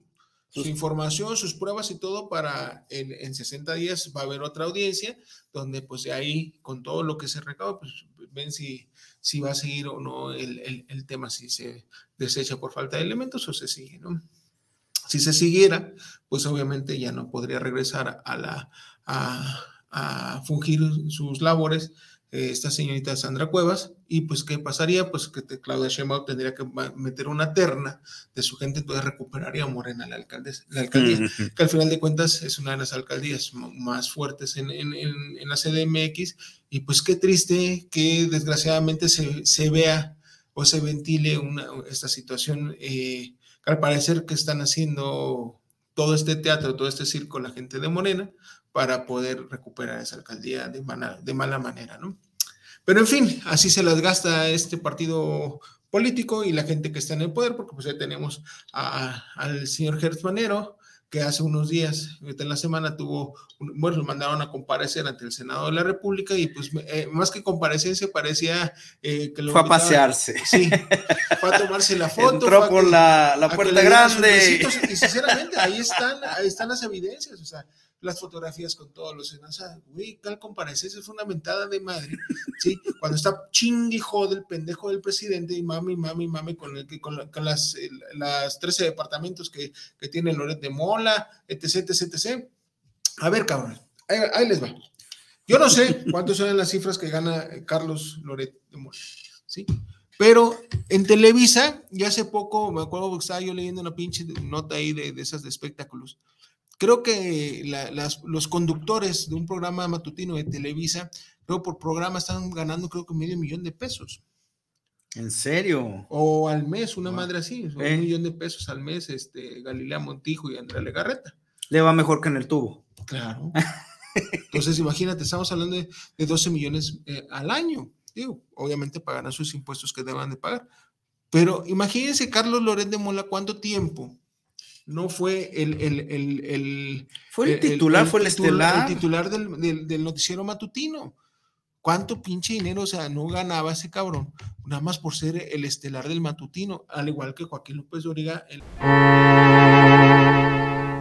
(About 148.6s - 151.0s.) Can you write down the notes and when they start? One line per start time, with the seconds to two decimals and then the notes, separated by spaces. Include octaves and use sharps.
148.82 C#3 F4 A4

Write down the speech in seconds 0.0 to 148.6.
su información, sus pruebas y todo para en, en 60 días va a haber otra audiencia donde pues de ahí con todo lo que se recaba pues ven si, si va a seguir o no el, el, el tema, si se desecha por falta de elementos o se sigue, ¿no? Si se siguiera, pues obviamente ya no podría regresar a la a, a fungir sus labores eh, esta señorita Sandra Cuevas, y pues ¿qué pasaría? Pues que te- Claudia Sheinbaum tendría que meter una terna de su gente, entonces recuperaría a Morena la, alcaldesa, la alcaldía, que al final de cuentas es una de las alcaldías más fuertes en, en- en- en la CDMX, y pues qué triste que desgraciadamente se, se vea o se ventile una, esta situación, eh, que al parecer que están haciendo todo este teatro, todo este circo la gente de Morena, para poder recuperar esa alcaldía de, mala- de mala manera, ¿no? Pero en fin, así se las gasta este partido político y la gente que está en el poder, porque pues ya tenemos a- al señor Gertz Manero, que hace unos días, en la semana tuvo, bueno, lo mandaron a comparecer ante el Senado de la República y pues eh, más que comparecencia parecía eh, que lo Fue a pasearse. Sí, fue a tomarse la foto. Entró a por que- la, la a puerta grande. Y sinceramente, ahí están, ahí están las evidencias, o sea, las fotografías con todos los. O sea, güey, tal comparecencia es una mentada de madre, ¿sí? Cuando está chingue y jode el pendejo del presidente y mami, mami, mami, con, el, con, con las, las 13 departamentos que, que tiene Loret de Mola, etc, etc, etc. A ver, cabrón, ahí, ahí les va. Yo no sé cuántas son las cifras que gana eh, Carlos Loret de Mola, ¿sí? Pero en Televisa, ya hace poco, me acuerdo que estaba yo leyendo una pinche nota ahí de, de esas de espectáculos. Creo que la- las- los conductores de un programa matutino de Televisa, creo por programa están ganando creo que medio millón de pesos. ¿En serio? O al mes, una Wow. madre así, o Eh. un millón de pesos al mes, este, Galilea Montijo y Andrea Legarreta. Le va mejor que en el tubo. Claro. Entonces, imagínate, estamos hablando de, de 12 millones eh, al año. Digo, obviamente pagarán sus impuestos que deban de pagar. Pero imagínense, Carlos Loret de Mola, ¿cuánto tiempo no fue el... el, el, el- Fue el titular, fue el estelar. El titular del, del- del noticiero matutino. ¿Cuánto pinche dinero, o sea, no ganaba ese cabrón? Nada más por ser el estelar del matutino, al igual que Joaquín López Doriga en